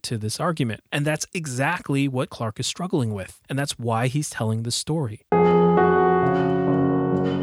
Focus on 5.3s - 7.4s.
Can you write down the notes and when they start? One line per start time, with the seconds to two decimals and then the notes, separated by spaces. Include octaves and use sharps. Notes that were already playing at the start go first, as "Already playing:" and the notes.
5.32 F2 G#4
5.77 F2 F#4
6.22 C#3
6.67 F#1
7.12 F#2